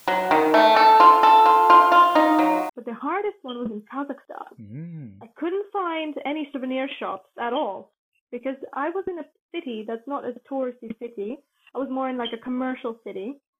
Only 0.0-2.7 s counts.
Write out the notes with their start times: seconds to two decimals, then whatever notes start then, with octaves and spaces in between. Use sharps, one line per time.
0.08 F#3
0.31 D#3
0.54 A3
0.76 A4
1.00 F4
1.23 A4
1.46 F4
1.70 F4
1.92 F4
2.15 D#4
2.39 F#3